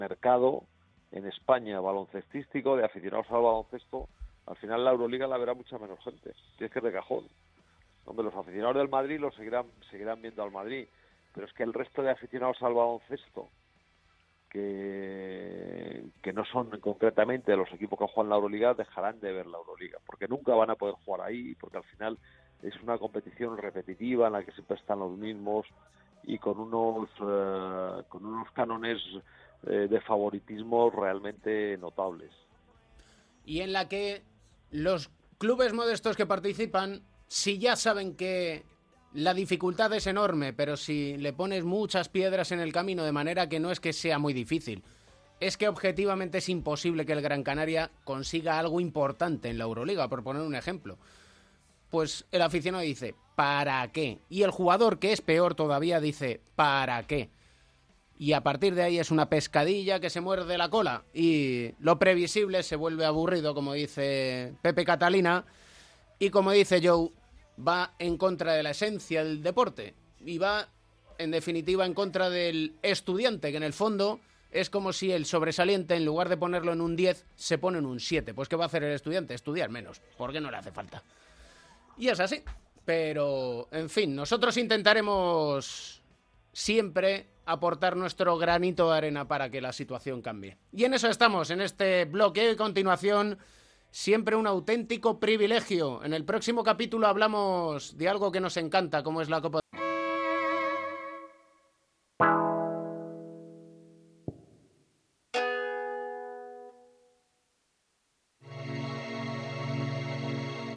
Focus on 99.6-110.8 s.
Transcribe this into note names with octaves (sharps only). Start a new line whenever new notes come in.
E4 C#5
E3 G#3 D4 E4
B3 D#4 G#4
A#2 C#3 E5 A#5 C#6 C7